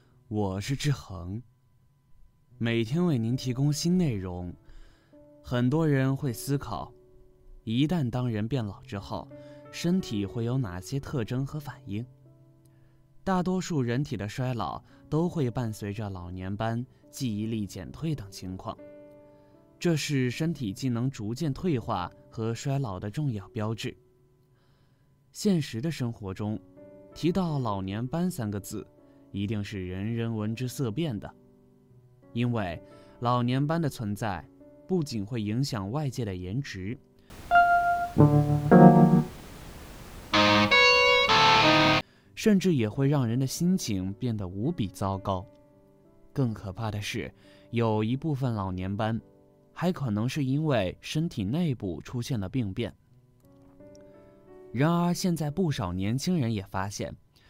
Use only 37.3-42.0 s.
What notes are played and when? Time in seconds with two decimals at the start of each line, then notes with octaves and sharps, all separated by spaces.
37.51 F5 F6
38.16 D2 A2 D3
38.72 D#3 F3 F#3 A#3
40.34 G#2 D#4
40.71 B4 C#5
41.29 D2 A2 A4
41.63 D#4